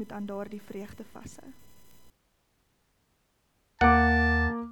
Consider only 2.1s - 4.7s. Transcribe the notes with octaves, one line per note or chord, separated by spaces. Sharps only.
D#2 A#3 F#5 A5 D6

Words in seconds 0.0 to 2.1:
moet aan daardie vreugde vashou.